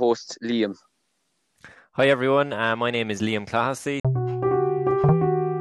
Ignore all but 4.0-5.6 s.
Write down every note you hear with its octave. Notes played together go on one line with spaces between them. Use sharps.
C3
B2 F#4
G4
C3 F#4
C#3
D3
C#3
C3 G4
D3
D#3
E3
D#3 F#4